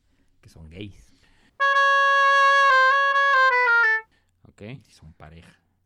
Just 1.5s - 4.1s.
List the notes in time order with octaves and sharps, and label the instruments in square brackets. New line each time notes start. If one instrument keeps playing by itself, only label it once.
[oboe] C#5
C#5
C5
C#5
C#5
C5
B4
A#4
A4